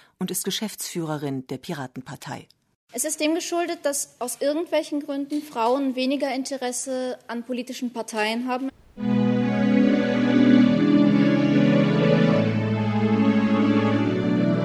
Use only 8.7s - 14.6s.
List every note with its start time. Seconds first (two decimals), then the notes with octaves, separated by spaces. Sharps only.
8.95 B2 G#3 B3 B4
9.37 C#4 C#5
9.78 D4 D5
10.20 D4 D5
10.61 C#3 E3 G#3 D4 D5
11.02 C#4 C#5
11.44 B3 B4
11.85 A3 A4
12.26 A2 G#3 A3 A4
12.68 G#3 G#4
13.09 C#4 C#5
13.51 D4 D5
13.92 B2 F#3 A3 D4 D5
14.34 E3 E4